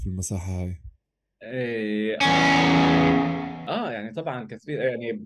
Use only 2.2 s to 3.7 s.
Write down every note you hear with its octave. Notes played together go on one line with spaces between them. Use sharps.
E2 C#4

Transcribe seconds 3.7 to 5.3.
آه يعني طبعا كثير يعني